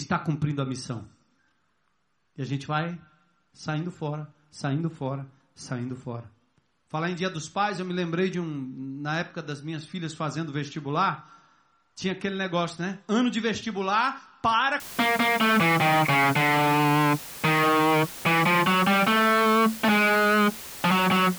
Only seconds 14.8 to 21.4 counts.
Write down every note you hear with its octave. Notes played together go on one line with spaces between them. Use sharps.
A#3
A#3
A3
E3
D#3
C#3
D3
D#3
E3
F3
F#3
G3
A3
A3
G#3
F3
F#3
F#3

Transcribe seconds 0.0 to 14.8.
está cumprindo a missão. E a gente vai saindo fora, saindo fora, saindo fora. Falar em Dia dos Pais, eu me lembrei de um, na época das minhas filhas fazendo vestibular, tinha aquele negócio, né? Ano de vestibular, para